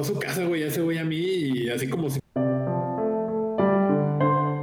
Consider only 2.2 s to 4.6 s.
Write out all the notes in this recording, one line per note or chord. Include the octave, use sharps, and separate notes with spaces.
C3 D5
F3
A3
A3
G3 D5
D3
D3 C5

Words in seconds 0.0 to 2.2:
su casa, güey, ese güey a mí y así como si